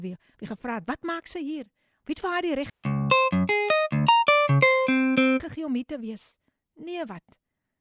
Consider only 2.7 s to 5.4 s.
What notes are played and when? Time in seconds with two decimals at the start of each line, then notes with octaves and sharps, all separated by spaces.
2.85 C#2
3.11 C5
3.32 F#2
3.49 G#4
3.70 D#5
3.92 D2
4.08 A#5
4.28 D5
4.49 C#3
4.62 C5
4.88 C4
5.17 C4